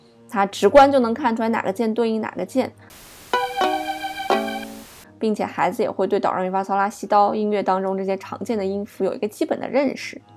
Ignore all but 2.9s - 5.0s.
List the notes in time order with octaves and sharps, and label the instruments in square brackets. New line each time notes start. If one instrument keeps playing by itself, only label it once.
[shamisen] B4 [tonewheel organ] G5
[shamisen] D#4 F#4
A3 C#4 G4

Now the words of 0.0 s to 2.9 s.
它直观就能看出来哪个键对应哪个键。